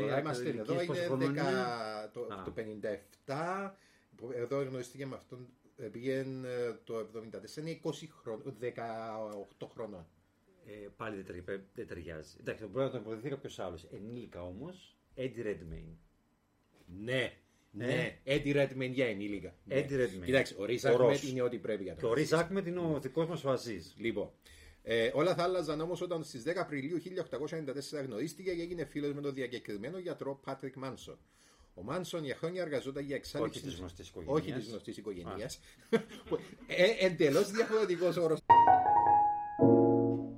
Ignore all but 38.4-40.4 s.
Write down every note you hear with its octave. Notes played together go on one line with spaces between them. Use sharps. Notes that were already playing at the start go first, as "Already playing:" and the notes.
A#5
F#5
G#5
A#5
G#5
A#2 A#3 C#4 E4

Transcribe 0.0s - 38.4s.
Τώρα είμαστε εδώ, είναι 10, το, το 57. Εδώ γνωριστήκε με αυτόν πήγαινε το 1974, είναι 20 χρόνο, 18 χρονών. Ε, πάλι δεν, ταιριάζει. Εντάξει, μπορεί να τον υποδεχθεί κάποιος άλλος. Ενήλικα όμως, Eddie Redmayne. Ναι, ναι, ναι. Eddie Redmayne για ενήλικα. Eddie ναι. Redmayne. Κοιτάξτε, ο Riz Ahmed είναι ό,τι πρέπει για το Και ο Riz Ahmed είναι ο δικός μας ο Αζίζ. Λοιπόν, ε, όλα θα άλλαζαν όμως όταν στις 10 Απριλίου 1894 γνωρίστηκε και έγινε φίλος με τον διακεκριμένο γιατρό Patrick Manson. Ο Μάνσον για χρόνια εργαζόταν για εξάλληψη. Όχι της γνωστής οικογένειας. Όχι της γνωστής οικογένειας. ε, Εντελώς διαφορετικός όρος.